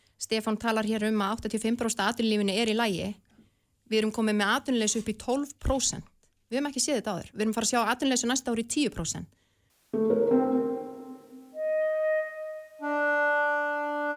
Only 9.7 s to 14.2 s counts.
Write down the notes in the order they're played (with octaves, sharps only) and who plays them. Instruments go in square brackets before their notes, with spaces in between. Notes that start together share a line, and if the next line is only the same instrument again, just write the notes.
[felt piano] A3
A#4
C4
[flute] D#5
[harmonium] D4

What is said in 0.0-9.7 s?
Stefán talar hér um að 85% aðunlífinu er í lægi. Við erum komið með aðunleysu upp í 12%. Við hefum ekki séð þetta áður. Við erum farið að sjá aðtunleysu næsta ári í 10%.